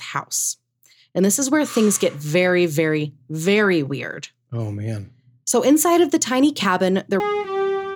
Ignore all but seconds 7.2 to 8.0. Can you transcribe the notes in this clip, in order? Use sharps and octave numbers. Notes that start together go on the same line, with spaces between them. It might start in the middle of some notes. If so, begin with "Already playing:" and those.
Already playing: G#4
G4